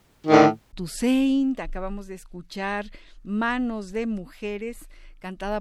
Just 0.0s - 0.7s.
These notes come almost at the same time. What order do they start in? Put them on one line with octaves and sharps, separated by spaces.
D#3 A2 D3